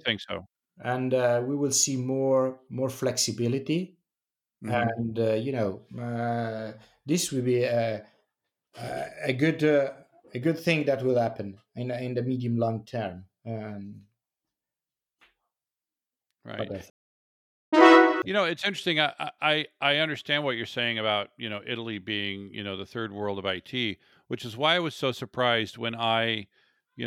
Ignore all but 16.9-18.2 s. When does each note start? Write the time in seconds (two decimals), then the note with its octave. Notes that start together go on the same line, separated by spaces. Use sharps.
17.72 D#4
17.75 E4
17.78 B4
17.80 F#4
17.83 E5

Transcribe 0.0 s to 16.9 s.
think so. And uh, we will see more more flexibility, mm-hmm. and uh, you know, uh, this will be a a good a good thing that will happen in in the medium long term. Um, Right.